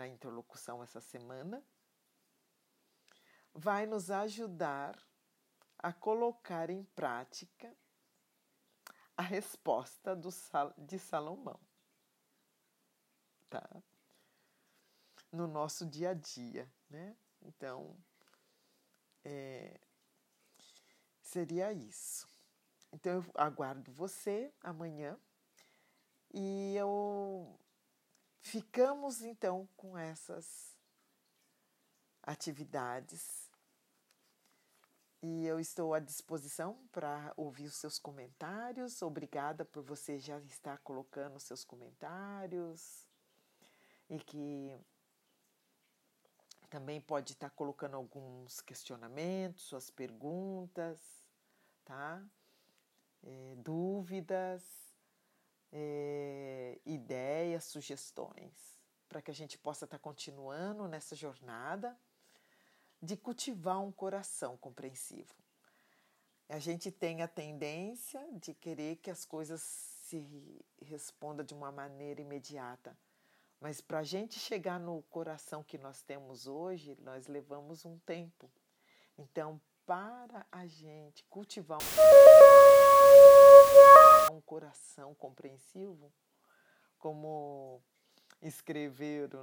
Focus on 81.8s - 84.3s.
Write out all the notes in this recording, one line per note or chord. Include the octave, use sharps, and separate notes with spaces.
D#5
C#5
D#5
C#5
C#5
D#5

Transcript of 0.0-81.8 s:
a interlocução essa semana, vai nos ajudar a colocar em prática a resposta do, de Salomão. Tá? No nosso dia a dia, né? Então, é, seria isso. Então, eu aguardo você amanhã e eu ficamos então com essas atividades. E eu estou à disposição para ouvir os seus comentários. Obrigada por você já estar colocando os seus comentários. E que também pode estar colocando alguns questionamentos, suas perguntas, tá? É, dúvidas, é, ideias, sugestões, para que a gente possa estar continuando nessa jornada de cultivar um coração compreensivo. A gente tem a tendência de querer que as coisas se respondam de uma maneira imediata. Mas para a gente chegar no coração que nós temos hoje, nós levamos um tempo. Então, para a gente cultivar